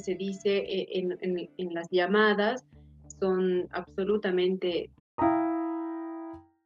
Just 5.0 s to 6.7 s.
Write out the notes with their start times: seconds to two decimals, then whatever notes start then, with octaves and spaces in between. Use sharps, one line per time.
5.18 E4 F5 G5 A#5 D#6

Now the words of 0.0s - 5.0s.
se dice eh, en, las llamadas son absolutamente